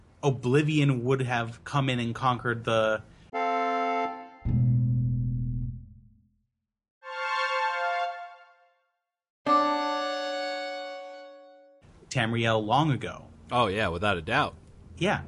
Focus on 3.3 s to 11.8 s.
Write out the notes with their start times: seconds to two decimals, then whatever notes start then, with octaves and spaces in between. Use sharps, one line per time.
3.34 C4 A4 F5
4.45 E1 A2
7.01 C5 A5 C#6 F6
7.65 F5
9.46 D4 C#5 F#5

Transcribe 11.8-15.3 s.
Tamriel long ago. Oh yeah, without a doubt. Yeah.